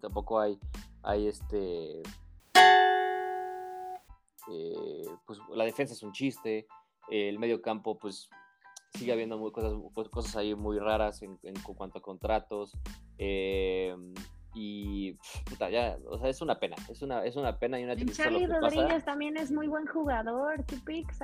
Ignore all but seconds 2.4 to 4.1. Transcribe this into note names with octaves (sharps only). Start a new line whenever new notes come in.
F#4 G#4 F#5 A5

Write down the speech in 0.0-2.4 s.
Tampoco hay, hay este,